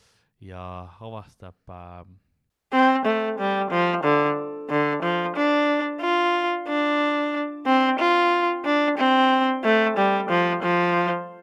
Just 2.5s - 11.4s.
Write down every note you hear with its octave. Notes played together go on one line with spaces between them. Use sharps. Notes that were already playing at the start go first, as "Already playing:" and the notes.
C4
A3
G3
F3
D3
D3
F3
D4
F4
D4
C4
F4
D4
C4
A3
G3
F3
F3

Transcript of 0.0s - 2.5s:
ja avastab äh,